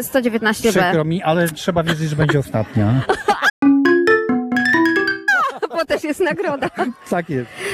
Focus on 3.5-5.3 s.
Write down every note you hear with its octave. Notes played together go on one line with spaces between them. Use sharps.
C#4
F4 G#6
A4 A6
B3
B3 G#6
A6
E4 A#6
G#6
G4 G#6
G6